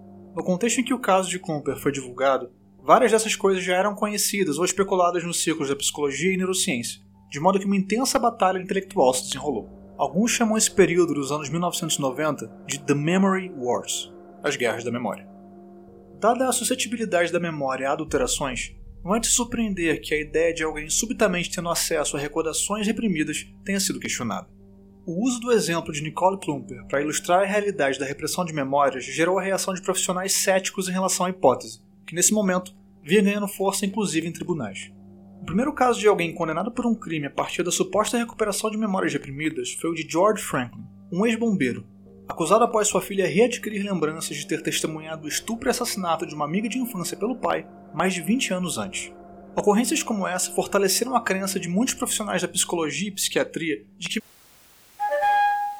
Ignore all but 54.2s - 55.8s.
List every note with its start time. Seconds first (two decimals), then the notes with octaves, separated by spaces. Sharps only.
55.00 G#5
55.10 D5
55.20 G#5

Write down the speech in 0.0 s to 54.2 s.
No contexto em que o caso de Klumper foi divulgado, várias dessas coisas já eram conhecidas ou especuladas nos círculos da psicologia e neurociência, de modo que uma intensa batalha intelectual se desenrolou. Alguns chamam esse período dos anos 1990 de The Memory Wars as guerras da memória. Dada a suscetibilidade da memória a adulterações, não é de surpreender que a ideia de alguém subitamente tendo acesso a recordações reprimidas tenha sido questionada. O uso do exemplo de Nicole Klumper para ilustrar a realidade da repressão de memórias gerou a reação de profissionais céticos em relação à hipótese, que nesse momento vinha ganhando força inclusive em tribunais. O primeiro caso de alguém condenado por um crime a partir da suposta recuperação de memórias reprimidas foi o de George Franklin, um ex-bombeiro, acusado após sua filha readquirir lembranças de ter testemunhado o estupro e assassinato de uma amiga de infância pelo pai mais de 20 anos antes. Ocorrências como essa fortaleceram a crença de muitos profissionais da psicologia e psiquiatria de que